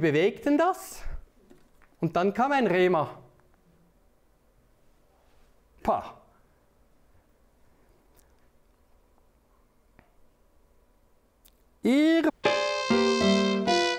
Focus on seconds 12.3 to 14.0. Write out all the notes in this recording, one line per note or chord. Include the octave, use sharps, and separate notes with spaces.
G#4 C5 D5
A#3 G4 B4
G3 E5
F4 B4 F5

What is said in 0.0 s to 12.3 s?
bewegten das und dann kam ein Rema. Pah. Ihr